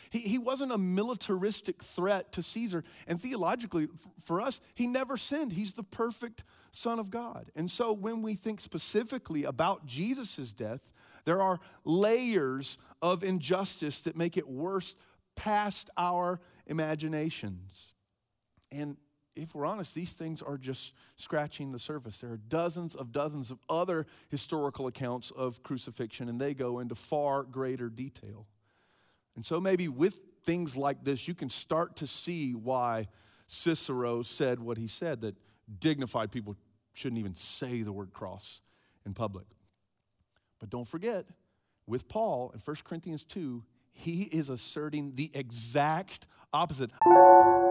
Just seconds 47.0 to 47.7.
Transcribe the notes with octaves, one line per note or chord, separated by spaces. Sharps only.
F4 C#5 F#5 A5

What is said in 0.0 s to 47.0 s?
He, he wasn't a militaristic threat to Caesar. And theologically, for us, he never sinned. He's the perfect Son of God. And so when we think specifically about Jesus' death, there are layers of injustice that make it worse past our imaginations. And if we're honest, these things are just scratching the surface. There are dozens of dozens of other historical accounts of crucifixion, and they go into far greater detail. And so, maybe with things like this, you can start to see why Cicero said what he said that dignified people shouldn't even say the word cross in public. But don't forget, with Paul in 1 Corinthians 2, he is asserting the exact opposite.